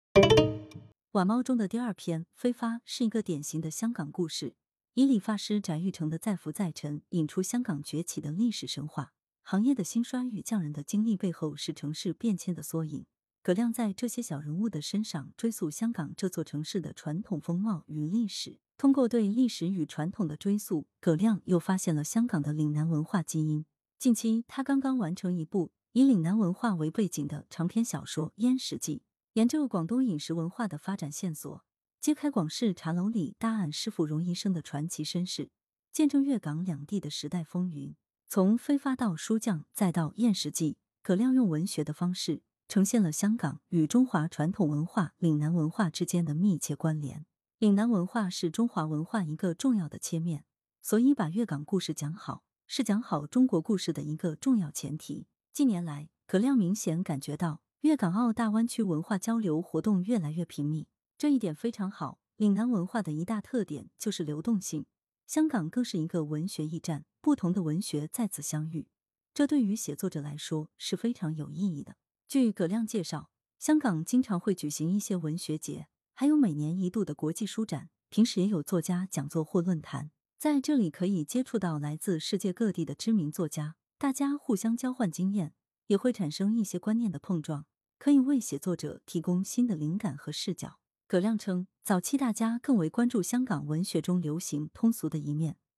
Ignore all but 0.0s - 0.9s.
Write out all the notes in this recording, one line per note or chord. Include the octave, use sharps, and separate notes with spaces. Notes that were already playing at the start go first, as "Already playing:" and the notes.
G3
E4
A4
D#4